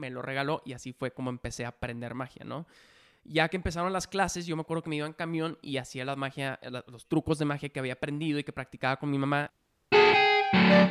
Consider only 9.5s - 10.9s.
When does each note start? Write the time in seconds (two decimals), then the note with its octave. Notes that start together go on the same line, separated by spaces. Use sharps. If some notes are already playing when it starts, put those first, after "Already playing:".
9.93 F#4 G#4 A4
10.14 G#4 G5
10.54 F#3 A3
10.70 D5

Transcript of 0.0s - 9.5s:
Me lo regaló y así fue como empecé a aprender magia, ¿no? Ya que empezaron las clases, yo me acuerdo que me iba en camión y hacía la magia, los trucos de magia que había aprendido y que practicaba con mi mamá